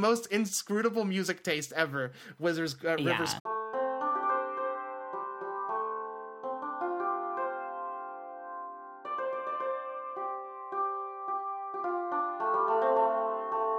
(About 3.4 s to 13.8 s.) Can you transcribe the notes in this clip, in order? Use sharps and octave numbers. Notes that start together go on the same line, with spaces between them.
A3
C4
D4
G4
D5
C5
C5
G3
G3
A3
C4
D4
F4
G4
C5
D5
C5
D5
D5
C5
G4
G4
G4
G4
F4
D4
A3
G3
A3
C4
A3
A3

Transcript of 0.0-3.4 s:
most inscrutable music taste ever, Wizards uh, Rivers Yeah.